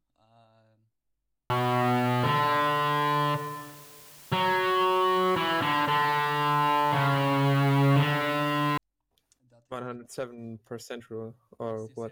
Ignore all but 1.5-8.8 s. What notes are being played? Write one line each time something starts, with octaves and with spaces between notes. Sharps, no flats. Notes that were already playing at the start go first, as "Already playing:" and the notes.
Already playing: B2
D3
F#3
E3
D3
D3
C#3
D3